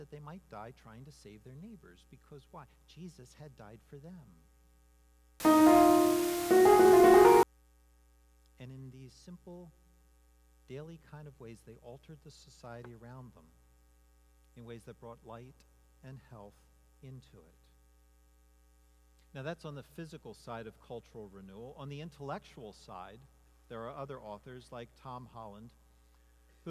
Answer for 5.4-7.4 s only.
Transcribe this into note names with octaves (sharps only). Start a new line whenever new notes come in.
D#4
F4
F#4
G#4
F#4
F4
F#4
G#4
A#4